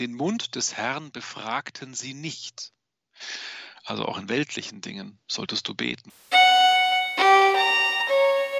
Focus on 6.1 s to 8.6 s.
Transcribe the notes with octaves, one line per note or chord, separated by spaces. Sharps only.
F#5
G4
A#5
C#5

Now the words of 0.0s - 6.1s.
Den Mund des Herrn befragten sie nicht. Also auch in weltlichen Dingen solltest du beten.